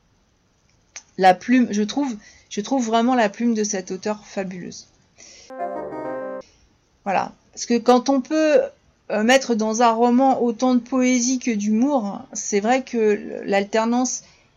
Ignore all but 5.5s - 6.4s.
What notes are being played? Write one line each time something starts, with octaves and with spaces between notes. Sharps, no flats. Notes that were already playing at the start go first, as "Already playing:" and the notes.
Already playing: C4
G3 F4
D2 D#4
C3 D#4
C4
G3